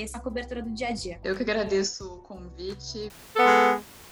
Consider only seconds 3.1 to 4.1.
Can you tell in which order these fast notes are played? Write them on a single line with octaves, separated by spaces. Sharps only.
A4 B3 G#3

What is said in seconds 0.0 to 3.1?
essa cobertura do dia a dia. Eu que agradeço o convite.